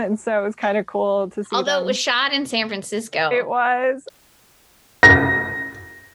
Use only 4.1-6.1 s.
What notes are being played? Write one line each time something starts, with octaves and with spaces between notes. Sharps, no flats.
A#6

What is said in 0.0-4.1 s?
And so it was kind of cool to see. although them. it was shot in san francisco It was.